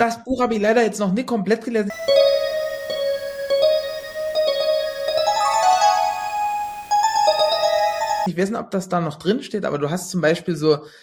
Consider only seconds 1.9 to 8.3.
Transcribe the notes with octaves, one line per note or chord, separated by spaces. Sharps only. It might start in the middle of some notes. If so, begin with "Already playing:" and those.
Already playing: E5
C#5
D#5
C#5
C#5
D#5
D#5
C#5
D#5
D#5
E5
G#5
A5
D#6
C#6
A5
F#5
F#5
G#5
G#5
A5
G#5
D#5
D#5
E5
G#5
A5
G#5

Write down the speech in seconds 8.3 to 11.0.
Ich weiß nicht, ob das da noch drin steht, aber du hast zum Beispiel so